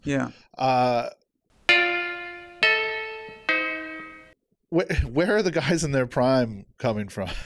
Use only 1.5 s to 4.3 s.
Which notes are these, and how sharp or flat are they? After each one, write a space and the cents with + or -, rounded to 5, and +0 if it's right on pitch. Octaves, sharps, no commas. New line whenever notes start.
F4 +0 D5 +0 F5 -30
A4 +0 D#5 +40
D#4 +30 C5 -20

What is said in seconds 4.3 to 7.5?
where, where are the guys in their prime coming from?